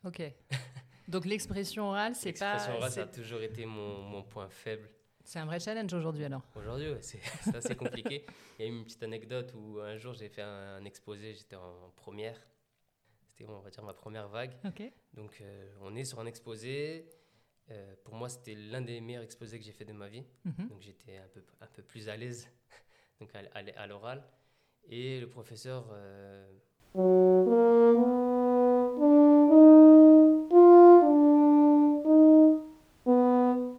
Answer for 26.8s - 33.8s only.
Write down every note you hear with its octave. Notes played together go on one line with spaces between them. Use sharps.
F#3
A#3
B3
D4
D#4
F4
D4
D#4
B3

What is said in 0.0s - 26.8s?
Ok. Donc l'expression orale, c'est pas. L'expression orale, ça a toujours été mon, mon point faible. C'est un vrai challenge aujourd'hui alors Aujourd'hui, c'est assez compliqué. Il y a une petite anecdote où un jour j'ai fait un exposé, j'étais en première c'était, on va dire, ma première vague. Donc, euh, on est sur un exposé. Euh, pour moi, c'était l'un des meilleurs exposés que j'ai fait de ma vie. Mhm. Donc, j'étais un peu, un peu plus à l'aise donc à, l'oral. Et le professeur, euh,